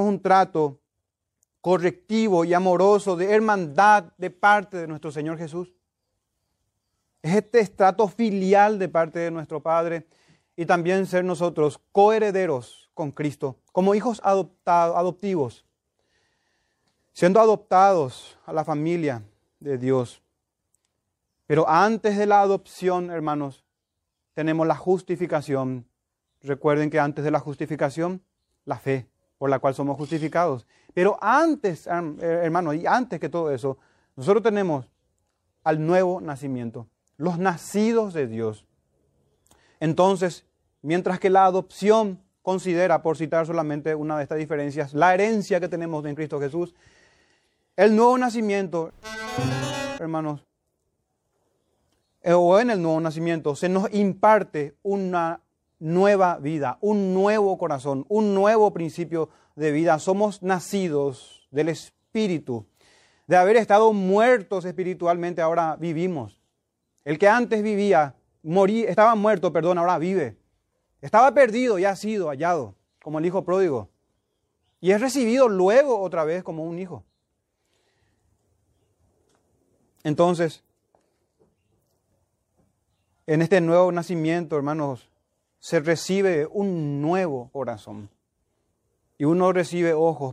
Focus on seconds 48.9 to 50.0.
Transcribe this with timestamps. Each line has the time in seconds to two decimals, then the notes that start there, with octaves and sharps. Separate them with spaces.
49.04 A3
49.16 A3
49.27 B3
49.38 C3 C4
49.50 C#4
49.61 D4
49.72 C#4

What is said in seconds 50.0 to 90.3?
hermanos, eh, o en el nuevo nacimiento, se nos imparte una nueva vida, un nuevo corazón, un nuevo principio de vida. Somos nacidos del Espíritu. De haber estado muertos espiritualmente, ahora vivimos. El que antes vivía, morí, estaba muerto, perdón, ahora vive. Estaba perdido y ha sido hallado, como el hijo pródigo. Y es recibido luego otra vez como un hijo. Entonces, en este nuevo nacimiento, hermanos, se recibe un nuevo corazón. Y uno recibe ojos